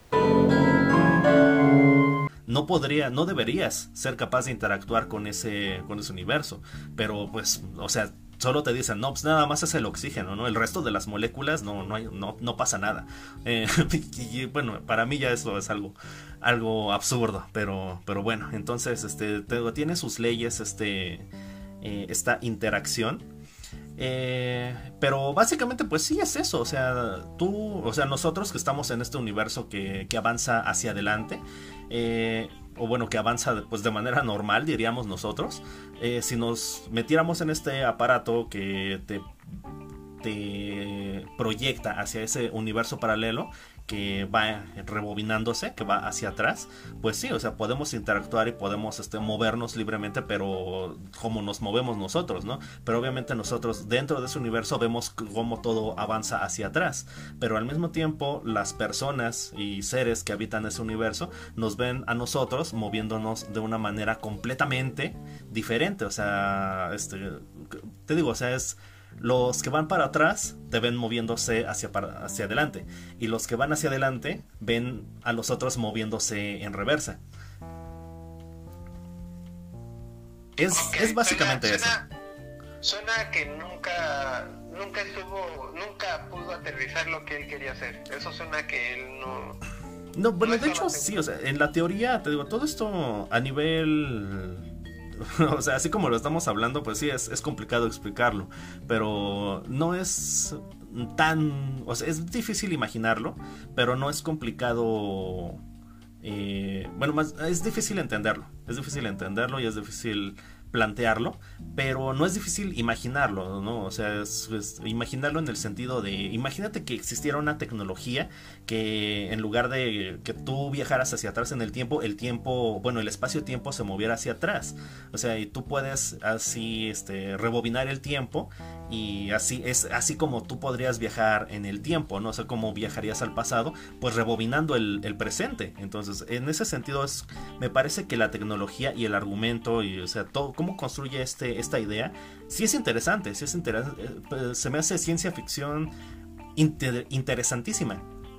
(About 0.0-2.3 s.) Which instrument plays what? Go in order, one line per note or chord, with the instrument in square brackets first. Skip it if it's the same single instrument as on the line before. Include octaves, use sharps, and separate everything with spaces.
[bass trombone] F#1 [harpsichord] D3 G#3 [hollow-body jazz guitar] G4 A4 B4
[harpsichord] C4 A#4 [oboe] E4
[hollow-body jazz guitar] B1 E3 C6 [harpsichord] F3 C#5 [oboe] G#5
[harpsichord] D3 C#4 [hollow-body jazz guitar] D5 E5 [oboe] F#5
[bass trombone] C#3 [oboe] C6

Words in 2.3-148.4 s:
no podría, no deberías ser capaz de interactuar con ese, con ese universo. Pero pues, o sea, solo te dicen, no, pues nada más es el oxígeno, ¿no? El resto de las moléculas no, no, no, no pasa nada. Eh, y bueno, para mí ya eso es algo, algo absurdo, pero, pero bueno, entonces, este, tiene sus leyes, este, eh, esta interacción. Eh, pero básicamente pues sí es eso, o sea, tú, o sea, nosotros que estamos en este universo que, que avanza hacia adelante, eh, o bueno, que avanza pues, de manera normal, diríamos nosotros, eh, si nos metiéramos en este aparato que te, te proyecta hacia ese universo paralelo, que va rebobinándose, que va hacia atrás, pues sí, o sea, podemos interactuar y podemos este, movernos libremente, pero como nos movemos nosotros, ¿no? Pero obviamente nosotros dentro de ese universo vemos cómo todo avanza hacia atrás, pero al mismo tiempo las personas y seres que habitan ese universo nos ven a nosotros moviéndonos de una manera completamente diferente, o sea, este, te digo, o sea, es los que van para atrás te ven moviéndose hacia, hacia adelante. Y los que van hacia adelante ven a los otros moviéndose en reversa. Es, es básicamente eso. Suena que nunca, nunca estuvo, nunca pudo aterrizar lo que él quería hacer. Eso suena que él no. No, bueno, de hecho sí, o sea, en la teoría, te digo, todo esto a nivel o sea, así como lo estamos hablando, pues sí, es, complicado explicarlo. Pero no es tan... O sea, es difícil imaginarlo, pero no es complicado... Eh, bueno, más, es difícil entenderlo. Es difícil entenderlo y es difícil plantearlo, pero no es difícil imaginarlo, ¿no? O sea, imaginarlo en el sentido de, imagínate que existiera una tecnología que en lugar de que tú viajaras hacia atrás en el tiempo, el tiempo, bueno, el espacio-tiempo se moviera hacia atrás. O sea, y tú puedes así, este, rebobinar el tiempo y así es así como tú podrías viajar en el tiempo, no sé cómo viajarías al pasado, pues rebobinando el, el presente. Entonces, en ese sentido es, me parece que la tecnología y el argumento y, o sea, todo cómo construye este, esta idea, sí es interesante, sí es eh, pues, se me hace ciencia ficción interesantísima.